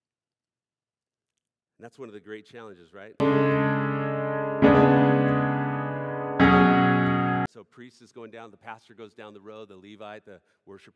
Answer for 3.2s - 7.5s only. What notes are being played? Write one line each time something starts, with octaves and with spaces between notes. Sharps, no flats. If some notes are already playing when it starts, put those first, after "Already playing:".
Already playing: C#3 G#3 D4 A4
C#3 G#3 B3 D4 G#4
B2 F#3 C#4 G#4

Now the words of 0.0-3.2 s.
And that's one of the great challenges, right?